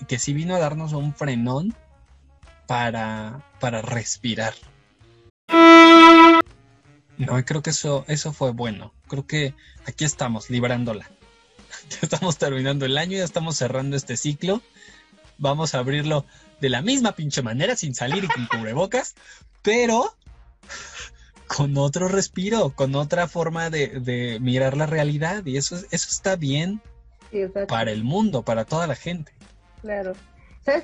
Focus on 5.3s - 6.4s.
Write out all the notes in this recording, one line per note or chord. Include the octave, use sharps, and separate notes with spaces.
E4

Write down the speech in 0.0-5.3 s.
que sí vino a darnos un frenón para, para respirar.